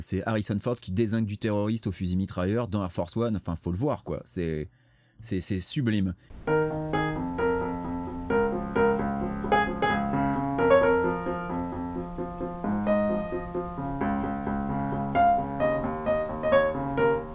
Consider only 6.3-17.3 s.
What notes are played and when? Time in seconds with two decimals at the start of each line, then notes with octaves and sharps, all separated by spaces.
6.47 D#3 A#4
6.70 D#3
6.93 D#3 G#4
7.16 F2
7.38 F2 A#4
7.61 F2
7.85 F2
8.07 F2
8.30 C#2 A#4
8.52 F3
8.76 C#2 A#4
8.99 C#2
9.21 F3
9.44 C#2
9.52 G#4
9.67 F3
9.82 G#4
9.90 C#2
10.13 C#3
10.36 C#3
10.58 F2 A#4
10.70 C#5
10.81 F2 A#4
11.04 F3
11.26 F3
11.50 F2
11.72 F2
11.96 F3
12.18 F3
12.41 F3
12.64 G#2
12.87 G#2 D#5
13.09 F3
13.32 F3
13.55 F3
13.78 C#3
14.01 C#2
14.23 C#2
14.46 C#2
14.69 C#3
14.92 C#2
15.15 C#2 F5
15.38 C#3
15.60 D#2 D#5
15.84 D#2
16.06 D#2 D#5
16.29 D#2
16.43 D#5
16.51 D#2 C#5
16.75 C#3
16.97 D#2 A#4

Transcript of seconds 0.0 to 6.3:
C'est Harrison Ford qui désingue du terroriste au fusil mitrailleur dans Air Force One. Enfin faut le voir quoi. C'est c'est c'est sublime.